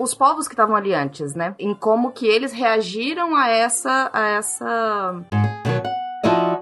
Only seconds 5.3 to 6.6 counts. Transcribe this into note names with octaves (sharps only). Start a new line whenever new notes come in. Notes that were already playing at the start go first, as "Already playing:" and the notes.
G#2
G#4
B2 D3 D#3 F#3
F#5
F3 D#4 E4 F#4 D5 D#5